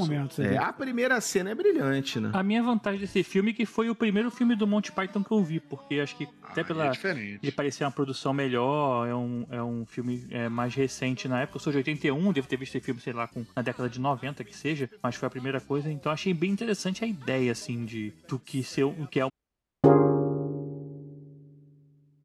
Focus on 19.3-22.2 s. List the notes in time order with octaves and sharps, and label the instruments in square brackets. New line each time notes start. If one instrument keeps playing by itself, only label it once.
[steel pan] D3 C#4 F4 G4 G#4 A#4